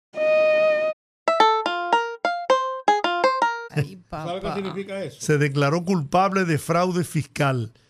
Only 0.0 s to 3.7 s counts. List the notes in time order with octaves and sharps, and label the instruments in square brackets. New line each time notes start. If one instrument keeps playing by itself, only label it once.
[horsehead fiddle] D#5
[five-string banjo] E5
A4
F4
A#4
F5
C5
G#4
F4
C5
A#4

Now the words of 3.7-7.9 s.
¿Sabe qué significa eso? Se declaró culpable de fraude fiscal.